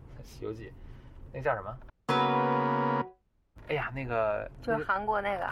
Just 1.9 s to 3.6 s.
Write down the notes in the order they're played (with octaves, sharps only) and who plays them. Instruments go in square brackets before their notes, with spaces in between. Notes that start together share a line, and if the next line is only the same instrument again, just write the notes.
[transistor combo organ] C#3 A#3 B3 [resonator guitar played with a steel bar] F#3 B4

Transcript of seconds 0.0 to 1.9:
《西游记》那叫什么？